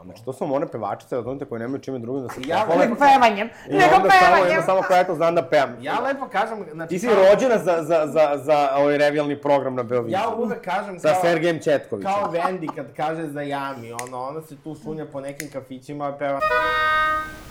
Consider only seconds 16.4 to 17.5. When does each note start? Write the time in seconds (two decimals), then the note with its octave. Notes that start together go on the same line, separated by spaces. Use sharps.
16.41 D#5
16.50 B4
16.59 D#4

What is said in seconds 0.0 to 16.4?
Znači, to su one pevačice, razumite, koje nemaju čime drugim da se Ja pohvale. Nego pevanjem, I nego onda samo, pevanjem. ima samo koja eto znam da pevam. Ja lepo kažem, znači... Ti si rođena za, za, za, za ovaj revijalni program na Beoviziji. Ja uvek kažem Sa kao... Sergejem Četkovićem. Kao Vendi kad kaže za Jami, ono, ona se tu šunja po nekim kafićima, peva